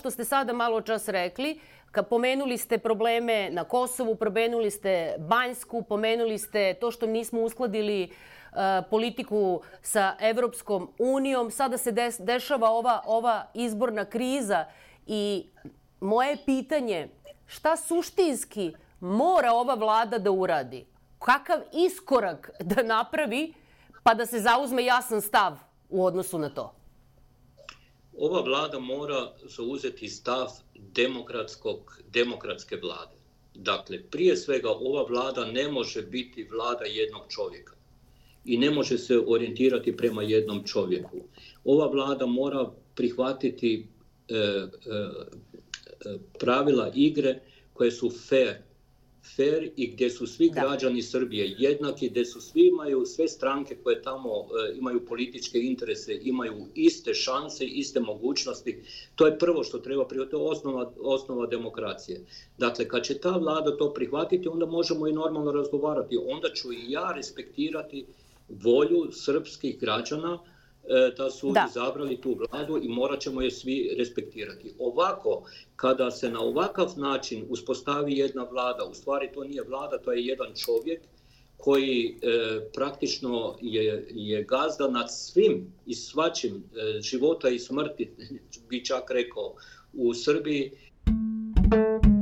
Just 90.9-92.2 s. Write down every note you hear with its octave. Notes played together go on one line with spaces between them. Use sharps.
A3
F#3
G#3
A3
G#3